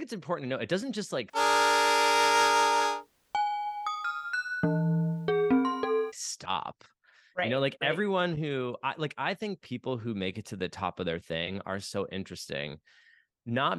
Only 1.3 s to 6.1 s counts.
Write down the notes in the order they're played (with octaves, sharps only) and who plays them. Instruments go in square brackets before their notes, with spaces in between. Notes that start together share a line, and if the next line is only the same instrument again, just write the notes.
[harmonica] D4 G#4 A#4
[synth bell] G#5
D#6
F6
F#6
E3
G#4
C4
C6
A4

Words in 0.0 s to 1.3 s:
it's important to know it doesn't just like